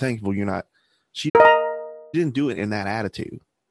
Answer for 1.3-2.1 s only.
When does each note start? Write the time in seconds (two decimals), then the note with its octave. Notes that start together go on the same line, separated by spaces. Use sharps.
1.35 A#4
1.40 D#5
1.45 A#5